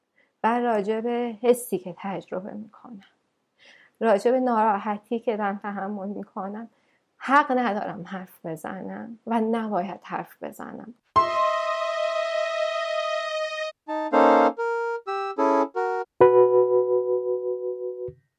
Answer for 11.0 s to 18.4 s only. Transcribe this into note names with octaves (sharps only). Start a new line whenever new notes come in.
D#5 E5 C6
D#4 A5
A#3 C#4 D#4 A4 C5 F5
A#4
G4 E6
C#4 E4 G#4 A4
F#4 A#4
F#4 B4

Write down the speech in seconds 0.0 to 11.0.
و راجع به حسی که تجربه می‌کنم. راجع به ناراحتی که دارم تحمل می‌کنم. حق ندارم حرف بزنم و نباید حرف بزنم.